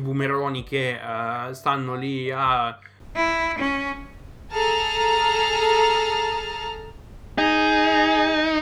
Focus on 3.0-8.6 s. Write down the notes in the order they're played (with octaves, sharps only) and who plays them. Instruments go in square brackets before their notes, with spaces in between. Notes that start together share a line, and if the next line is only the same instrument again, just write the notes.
[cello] E4
C#4
[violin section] G#4 A4 A5 A#5 F6
[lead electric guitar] D#4 [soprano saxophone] G#4